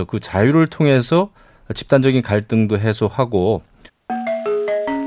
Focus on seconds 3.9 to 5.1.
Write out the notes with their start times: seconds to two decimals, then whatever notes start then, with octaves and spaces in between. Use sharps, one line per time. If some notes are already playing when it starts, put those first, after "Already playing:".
4.10 A#3
4.27 E5
4.46 G#4
4.68 D#5
4.87 C#4